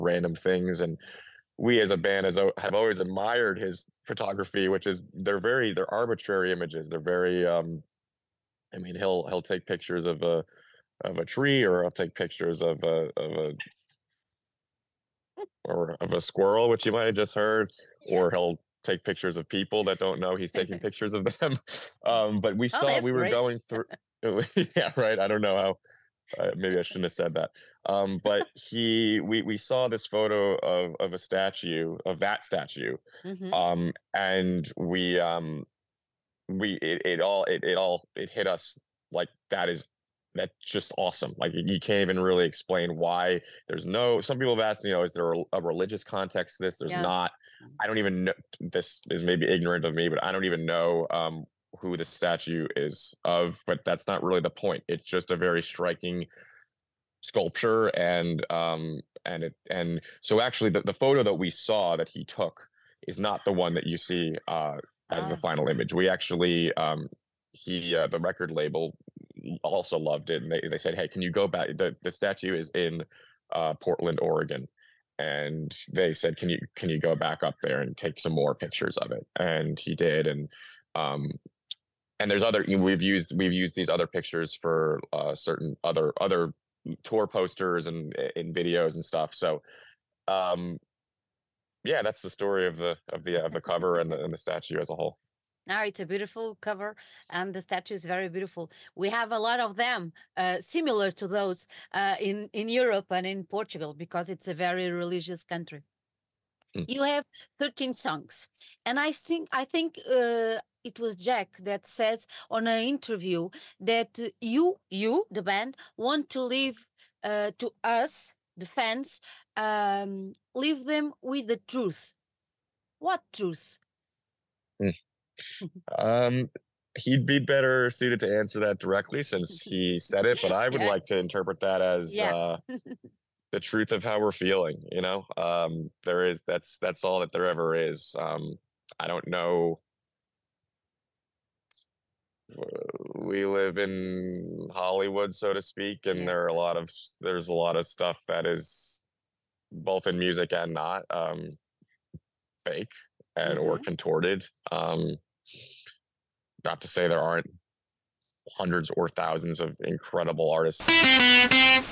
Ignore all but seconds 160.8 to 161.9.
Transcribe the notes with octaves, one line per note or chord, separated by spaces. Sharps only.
E4
C4
B3
C4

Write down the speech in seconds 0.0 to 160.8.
random things. And we as a band has, have always admired his photography, which is they're very they're arbitrary images. They're very um I mean he'll he'll take pictures of a of a tree or he'll take pictures of a of a or of a squirrel, which you might have just heard, or he'll take pictures of people that don't know he's taking pictures of them. Um, but we Oh, saw we were great. going through yeah, right. I don't know how uh, maybe I shouldn't have said that. Um, but he we we saw this photo of of a statue, of that statue. hmm Um, and we um we it, it all it, it all it hit us like that is that's just awesome like you can't even really explain why there's no some people have asked you know is there a, a religious context to this there's Yeah. not i don't even know this is maybe ignorant of me but i don't even know um who the statue is of but that's not really the point it's just a very striking sculpture and um and it and so actually the, the photo that we saw that he took is not the one that you see uh as the Ah, final image. We actually, um, he, uh, the record label also loved it. And they, they said, Hey, can you go back? The, the statue is in, uh, Portland, Oregon. And they said, can you, can you go back up there and take some more pictures of it? And he did. And, um, and there's other, we've used, we've used these other pictures for, uh, certain other, other tour posters and in videos and stuff. So, um, yeah, that's the story of the, of the, of the cover and the, and the statue as a whole. now it's a beautiful cover, and the statue is very beautiful. We have a lot of them, uh, similar to those uh, in in Europe and in Portugal, because it's a very religious country. Mm. You have 13 songs, and I think I think uh, it was Jack that says on an interview that you you the band want to leave uh, to us the fans um, leave them with the truth. What truth? Um, he'd be better suited to answer that directly since he said it, but I would Yeah. like to interpret that as Yeah. uh, the truth of how we're feeling. You know, um, there is that's that's all that there ever is. Um, I don't know. We live in Hollywood, so to speak, and Yeah. there are a lot of there's a lot of stuff that is both in music and not um, fake and or Mhm. contorted. Um, not to say there aren't hundreds or thousands of incredible artists